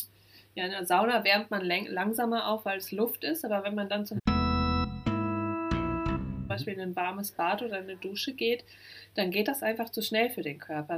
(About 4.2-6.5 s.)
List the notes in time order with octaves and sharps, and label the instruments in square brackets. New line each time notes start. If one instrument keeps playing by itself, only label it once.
[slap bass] F1 G#3 A3 [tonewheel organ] E2 B3 E6
[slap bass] G#2 A#3 [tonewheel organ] E4
[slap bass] A#1 E2 B2
F#1 C2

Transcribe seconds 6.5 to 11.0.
Beispiel in ein warmes Bad oder eine Dusche geht, dann geht das einfach zu schnell für den Körper.